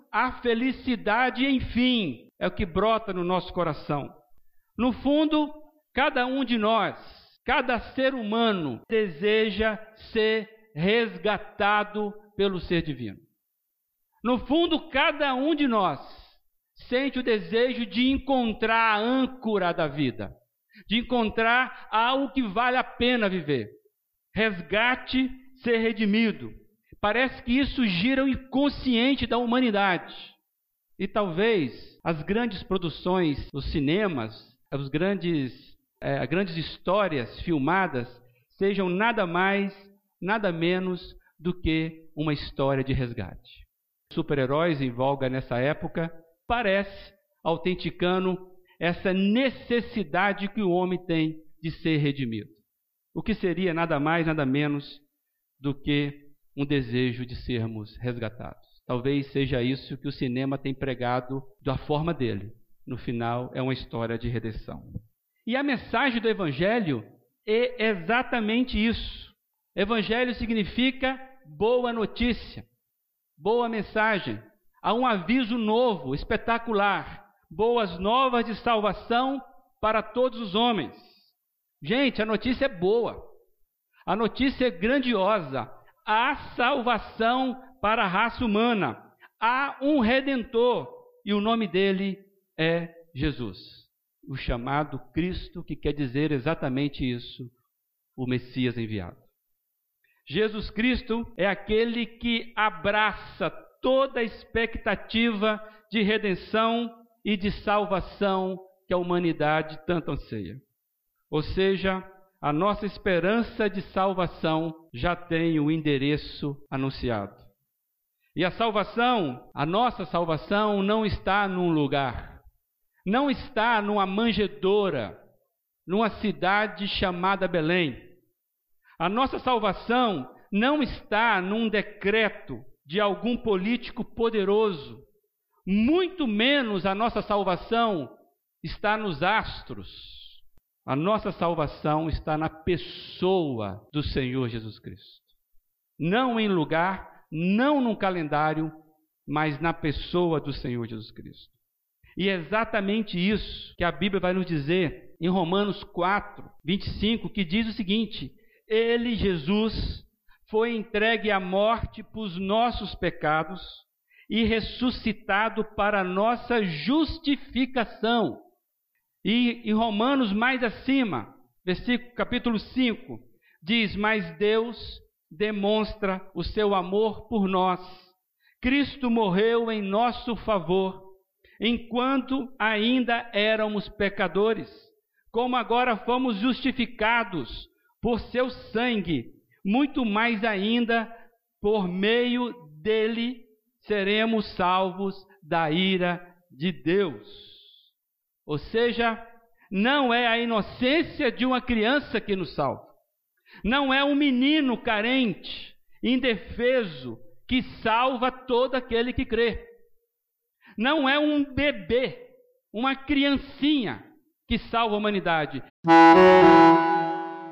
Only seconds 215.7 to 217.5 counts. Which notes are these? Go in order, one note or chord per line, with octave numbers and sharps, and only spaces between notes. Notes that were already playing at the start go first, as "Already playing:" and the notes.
E3
F#3
E3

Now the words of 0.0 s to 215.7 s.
a felicidade, enfim, é o que brota no nosso coração. No fundo, cada um de nós, cada ser humano, deseja ser resgatado pelo ser divino. No fundo, cada um de nós sente o desejo de encontrar a âncora da vida, de encontrar algo que vale a pena viver. Resgate, ser redimido. Parece que isso gira o inconsciente da humanidade. E talvez as grandes produções, os cinemas, os grandes, é, grandes histórias filmadas sejam nada mais nada menos do que uma história de resgate. Super-heróis em voga nessa época parece autenticando essa necessidade que o homem tem de ser redimido. O que seria nada mais, nada menos do que um desejo de sermos resgatados. Talvez seja isso que o cinema tem pregado da forma dele. No final, é uma história de redenção. E a mensagem do Evangelho é exatamente isso. Evangelho significa boa notícia, boa mensagem. Há um aviso novo, espetacular, boas novas de salvação para todos os homens. Gente, a notícia é boa. A notícia é grandiosa. Há salvação para a raça humana. Há um redentor e o nome dele é Jesus, o chamado Cristo, que quer dizer exatamente isso, o Messias enviado. Jesus Cristo é aquele que abraça toda a expectativa de redenção e de salvação que a humanidade tanto anseia. Ou seja, a nossa esperança de salvação já tem o endereço anunciado. E a salvação, a nossa salvação, não está num lugar, não está numa manjedoura, numa cidade chamada Belém. A nossa salvação não está num decreto de algum político poderoso. Muito menos a nossa salvação está nos astros. A nossa salvação está na pessoa do Senhor Jesus Cristo. Não em lugar, não num calendário, mas na pessoa do Senhor Jesus Cristo. E é exatamente isso que a Bíblia vai nos dizer em Romanos 4, 25, que diz o seguinte: ele, Jesus, foi entregue à morte por nossos pecados e ressuscitado para nossa justificação. E em Romanos mais acima, versículo capítulo 5, diz: "Mas Deus demonstra o seu amor por nós. Cristo morreu em nosso favor, enquanto ainda éramos pecadores. Como agora fomos justificados por seu sangue, muito mais ainda por meio dele seremos salvos da ira de Deus. Ou seja, não é a inocência de uma criança que nos salva. Não é um menino carente, indefeso, que salva todo aquele que crê. Não é um bebê, uma criancinha que salva a humanidade,